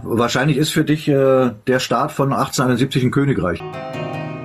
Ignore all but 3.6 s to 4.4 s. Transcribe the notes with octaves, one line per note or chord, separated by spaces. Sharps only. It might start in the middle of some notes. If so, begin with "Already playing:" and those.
Already playing: D#3 D#4 F#4
C3 C4
A#2 D#3 D#4
D#3 D#4